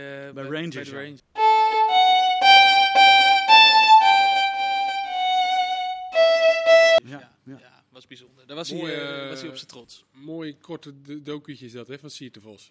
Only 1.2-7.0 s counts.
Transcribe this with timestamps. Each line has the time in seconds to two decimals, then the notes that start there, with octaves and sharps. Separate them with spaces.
1.37 A4
1.90 F#5
2.43 G5
2.96 G5
3.49 A5
4.02 G5
4.55 G5
5.09 F#5
6.14 E5
6.68 E5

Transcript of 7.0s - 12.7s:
Ja, ja. ja. ja was bijzonder. Daar was, hij, uh, was hij op zijn trots. Mooi korte docuutje is dat hè, van Sierte Vos.